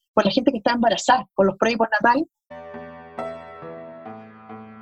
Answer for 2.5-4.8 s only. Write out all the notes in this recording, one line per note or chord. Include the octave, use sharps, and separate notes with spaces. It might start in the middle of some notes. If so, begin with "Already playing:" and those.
Already playing: E2 D5
E2
E2 E5
E3
A2
A2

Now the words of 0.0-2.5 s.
con la gente que está embarazada, con los proyectos natal,